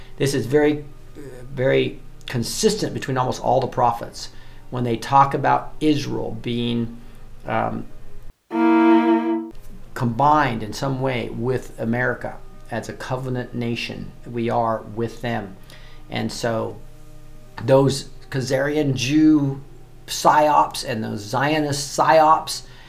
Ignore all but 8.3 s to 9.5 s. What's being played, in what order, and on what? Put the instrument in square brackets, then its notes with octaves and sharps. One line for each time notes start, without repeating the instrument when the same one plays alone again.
[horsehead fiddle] A#3 E4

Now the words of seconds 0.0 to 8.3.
this is very, very consistent between almost all the prophets when they talk about Israel being um,